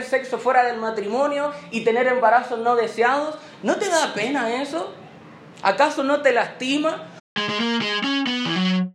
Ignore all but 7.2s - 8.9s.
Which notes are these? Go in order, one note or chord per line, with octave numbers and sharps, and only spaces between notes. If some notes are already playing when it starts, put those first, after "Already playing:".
G#3
G#3
A#3
G#3
C#4
B3
E3
F#3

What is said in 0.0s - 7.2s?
sexo fuera del matrimonio y tener embarazos no deseados. ¿No te da pena eso? ¿Acaso no te lastima?